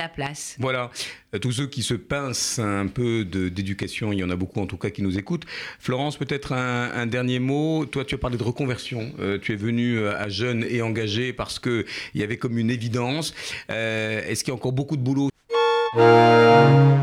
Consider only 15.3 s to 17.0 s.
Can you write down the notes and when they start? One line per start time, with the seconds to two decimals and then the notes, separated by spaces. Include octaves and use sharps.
15.50 A#4 A5 C#6
15.95 A#2 D#4 A#4 F5
16.46 C#3